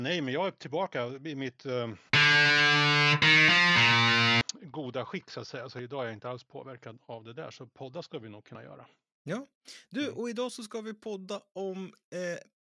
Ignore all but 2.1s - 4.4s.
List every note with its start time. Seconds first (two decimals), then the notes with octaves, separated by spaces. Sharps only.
2.14 D3
3.23 D#3
3.49 F3
3.76 A#2